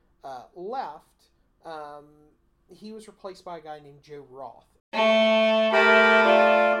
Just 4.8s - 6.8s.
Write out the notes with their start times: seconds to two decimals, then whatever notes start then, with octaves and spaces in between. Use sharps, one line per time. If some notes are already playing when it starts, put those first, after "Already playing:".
4.94 A3
5.73 A3 G4 A#4 B5
6.25 F4 D5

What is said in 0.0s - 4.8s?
uh, left, um, he was replaced by a guy named Joe Roth.